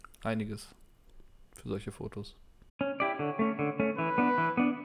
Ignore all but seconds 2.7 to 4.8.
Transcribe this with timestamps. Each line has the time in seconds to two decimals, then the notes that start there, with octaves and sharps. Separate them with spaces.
2.81 C#4
3.00 E4 G4 D5
3.19 D3 C#5
3.39 A3 C#4
3.59 D3
3.80 A3 C#4
3.98 E3 B4
4.18 B3 D4
4.38 E3
4.57 B3 D4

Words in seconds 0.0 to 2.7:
einiges für solche Fotos.